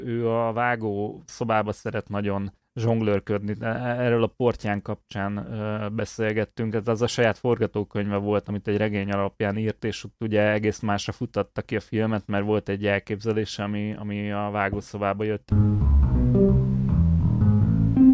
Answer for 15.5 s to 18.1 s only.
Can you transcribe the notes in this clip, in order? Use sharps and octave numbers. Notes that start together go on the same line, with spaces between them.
G#2
C#2
B1
B2
G3
C2
E2
D#1
G#2
A1
C4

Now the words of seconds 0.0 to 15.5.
ő a vágó szobába szeret nagyon zsonglőrködni. Erről a portyán kapcsán beszélgettünk, ez az a saját forgatókönyve volt, amit egy regény alapján írt, és ott ugye egész másra futatta ki a filmet, mert volt egy elképzelés, ami, ami a vágószobába jött